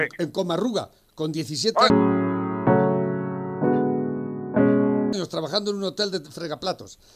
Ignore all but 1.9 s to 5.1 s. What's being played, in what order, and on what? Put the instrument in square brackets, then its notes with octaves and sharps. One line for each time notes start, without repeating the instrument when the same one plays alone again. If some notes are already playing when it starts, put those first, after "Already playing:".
Already playing: [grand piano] A2 F#3 C#4 G#4
C#3 F#3 A3 C#4 F#4
D3 G#3 B3 F#4
B2 G#3 C#4